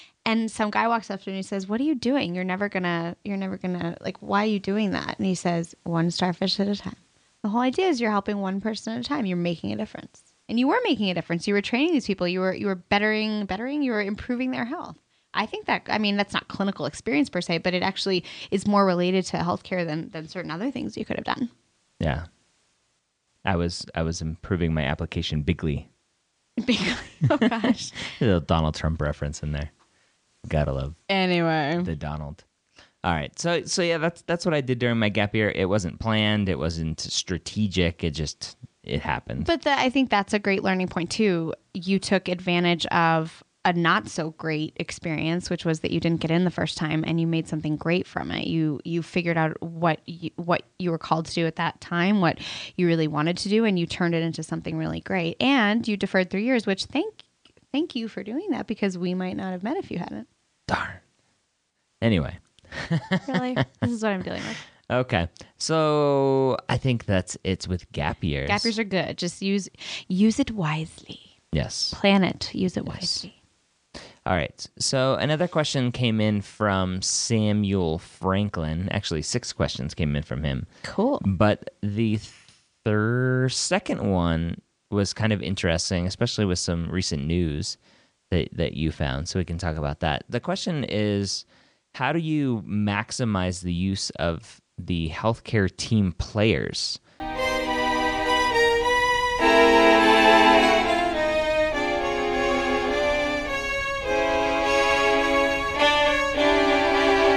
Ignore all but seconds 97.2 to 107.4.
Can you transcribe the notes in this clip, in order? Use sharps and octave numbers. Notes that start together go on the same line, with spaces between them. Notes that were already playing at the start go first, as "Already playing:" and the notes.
Already playing: B3 D#4 G4
C5 C6
B4 B5
B4 B5
A#4 A#5
B4 B5
A3 C4 E4 G#4 A#4 A#5
A4 A5
F#4 F#5
F4 F5
D#4 D#5
C4 D4 F4 G#4 D5
C#5
C#5
D4 D5
C#5
C#4 E4 G#4 C5
C#5
C#5
D4 D5
C#5
C#4 D4 E4 G4 D5
D4 D5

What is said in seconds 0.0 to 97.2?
And some guy walks up to him and he says, What are you doing? You're never gonna, you're never gonna, like, why are you doing that? And he says, One starfish at a time. The whole idea is you're helping one person at a time. You're making a difference. And you were making a difference. You were training these people. You were you were bettering bettering, you were improving their health. I think that I mean that's not clinical experience per se, but it actually is more related to healthcare than than certain other things you could have done. Yeah. I was I was improving my application bigly. Bigly. Oh gosh. A little Donald Trump reference in there. Gotta love anyway. the Donald. All right. So so yeah, that's that's what I did during my gap year. It wasn't planned, it wasn't strategic, it just it happened. But the, I think that's a great learning point too. You took advantage of a not so great experience, which was that you didn't get in the first time, and you made something great from it. You you figured out what you, what you were called to do at that time, what you really wanted to do, and you turned it into something really great. And you deferred three years, which thank thank you for doing that because we might not have met if you hadn't. Darn. Anyway. Really, this is what I'm dealing with. Okay. So I think that's it's with gap years. Gap years are good. Just use use it wisely. Yes. Plan it. Use it Yes. wisely. All right. So another question came in from Samuel Franklin. Actually, six questions came in from him. Cool. But the third, second one was kind of interesting, especially with some recent news that, that you found. So we can talk about that. The question is how do you maximize the use of the healthcare team players,